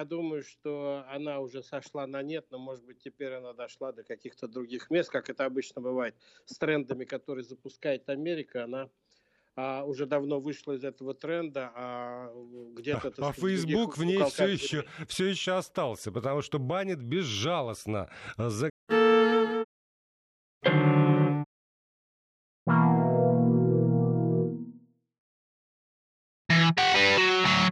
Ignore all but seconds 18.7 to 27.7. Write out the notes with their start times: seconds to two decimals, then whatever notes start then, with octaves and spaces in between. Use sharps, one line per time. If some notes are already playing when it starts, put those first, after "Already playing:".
18.90 A#3 A4
20.66 D3 D#3 F#3 C5
22.67 B2 E3 A#3
26.50 E3
26.78 G4 F#5
26.94 G3 B4
27.17 F#3
27.44 D2 F#3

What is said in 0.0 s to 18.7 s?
думаю, что она уже сошла на нет, но, может быть, теперь она дошла до каких-то других мест, как это обычно бывает с трендами, которые запускает Америка. Она а, уже давно вышла из этого тренда, а где-то... А, а Facebook в ней все еще, все еще остался, потому что банит безжалостно за